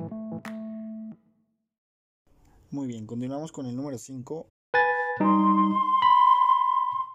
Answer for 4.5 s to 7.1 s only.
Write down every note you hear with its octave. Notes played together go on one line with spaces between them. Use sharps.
B4 G#5 A6
G3 D#4 C6
B5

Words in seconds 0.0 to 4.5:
Muy bien, continuamos con el número 5.